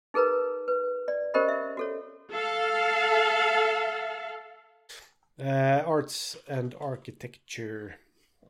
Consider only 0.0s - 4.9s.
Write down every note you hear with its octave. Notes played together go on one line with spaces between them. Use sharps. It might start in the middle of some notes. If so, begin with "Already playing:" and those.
D#4 G#4 A#4 B4 A#5
B4
D5
C#4 G4 A#4 C5 D#5 B5
E5
F#4 A4 C#5
A4 F5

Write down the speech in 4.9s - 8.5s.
Eh, Arts and Architecture.